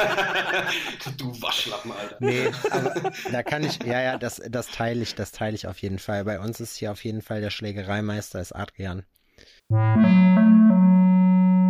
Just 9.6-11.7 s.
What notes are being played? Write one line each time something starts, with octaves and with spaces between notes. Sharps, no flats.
A2
A3
F#3
A3
F#3